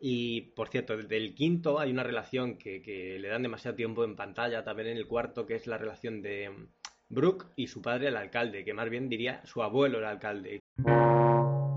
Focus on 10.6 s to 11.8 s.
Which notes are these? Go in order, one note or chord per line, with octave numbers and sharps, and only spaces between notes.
C3
A#2 C#3